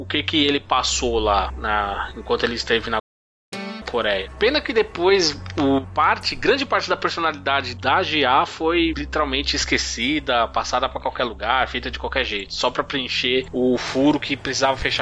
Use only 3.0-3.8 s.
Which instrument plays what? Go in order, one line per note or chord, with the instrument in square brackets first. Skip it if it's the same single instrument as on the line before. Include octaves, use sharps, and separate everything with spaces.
[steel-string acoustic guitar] G3 [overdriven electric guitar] A3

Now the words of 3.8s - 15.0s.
Coreia. Pena que depois o parte, grande parte da personalidade da GA foi literalmente esquecida, passada para qualquer lugar, feita de qualquer jeito, só para preencher o furo que precisava fechar